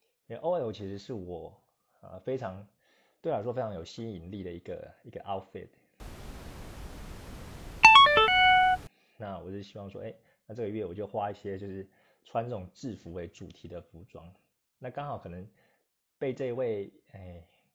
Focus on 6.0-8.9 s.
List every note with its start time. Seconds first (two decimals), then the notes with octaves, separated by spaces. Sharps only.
7.85 A5
7.95 C#6
8.06 D5
8.17 A4
8.28 F#5